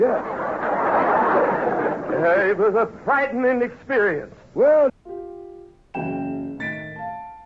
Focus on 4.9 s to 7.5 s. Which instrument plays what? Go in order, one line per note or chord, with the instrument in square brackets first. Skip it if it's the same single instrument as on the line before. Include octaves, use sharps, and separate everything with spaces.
[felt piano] F4 G4
F#1 C#3 E3 F#3 G5 E7
A2 D#3 A6 B6 D7
F5 A5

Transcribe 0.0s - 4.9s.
that. Uh, it was a frightening experience. Well,